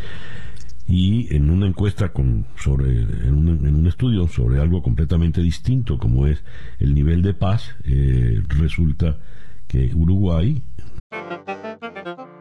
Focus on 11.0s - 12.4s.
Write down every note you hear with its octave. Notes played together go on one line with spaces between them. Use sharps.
G2 D3 F3 A3
F3
G2 D#3 G3
A3
F2 D#3 A#3
G3
F3
D3 F3 C4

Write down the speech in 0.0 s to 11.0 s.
Y en una encuesta con, sobre, en un, estudio sobre algo completamente distinto como es el nivel de paz, eh, resulta que Uruguay